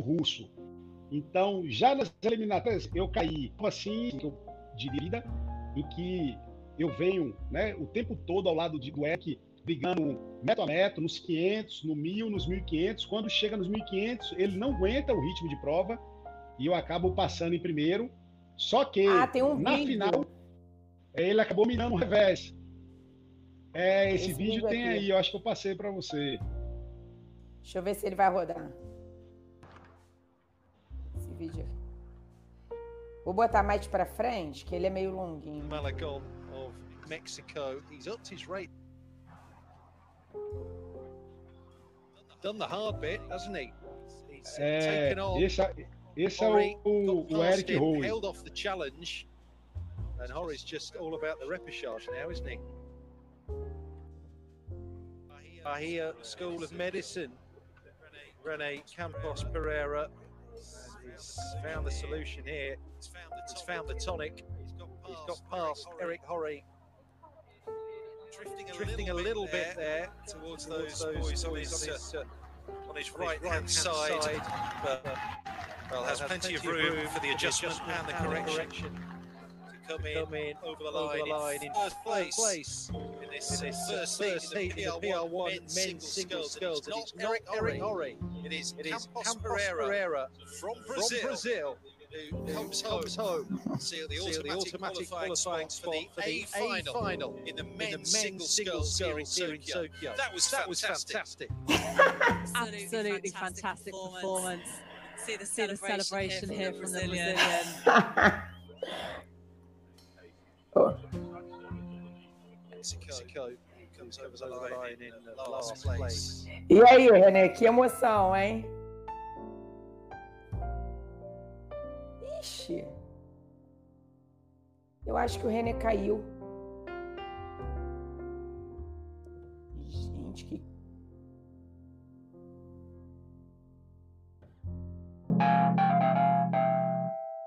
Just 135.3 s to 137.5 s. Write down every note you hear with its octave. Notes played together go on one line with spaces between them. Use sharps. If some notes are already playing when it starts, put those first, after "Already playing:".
Already playing: C3 F3 G#3
F5 G#5
G5
F5
E5 G5
F5 G#5
E5 G5